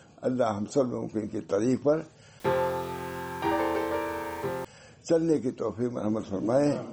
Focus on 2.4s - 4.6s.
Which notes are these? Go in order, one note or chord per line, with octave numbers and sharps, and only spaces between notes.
F2 C3 F3
E2 E3 G5 A#5
D5
A4 C5
A4 C5
A#4 D5
C3 F3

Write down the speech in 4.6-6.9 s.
چلنے کی توفیق مرحمت فرمائے،